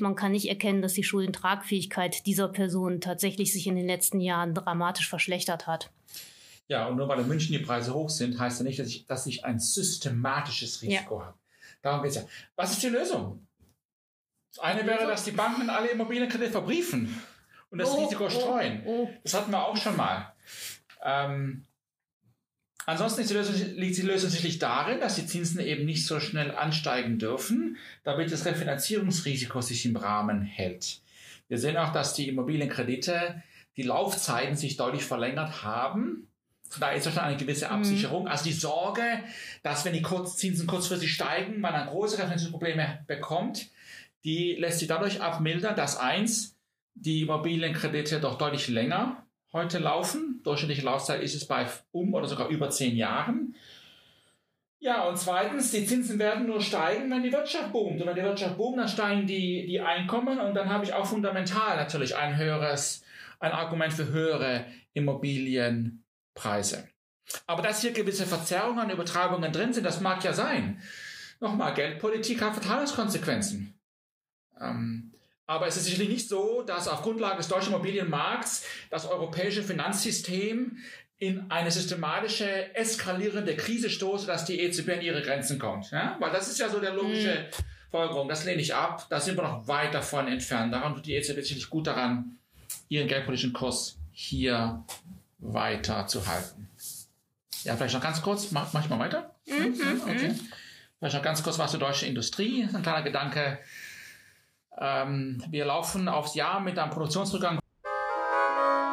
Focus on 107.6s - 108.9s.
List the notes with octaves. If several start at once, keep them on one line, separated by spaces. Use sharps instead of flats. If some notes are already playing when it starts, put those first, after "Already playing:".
G#4 C5 D5
A#4 C5
E4
B4 C#5
C#4
C#5 D#5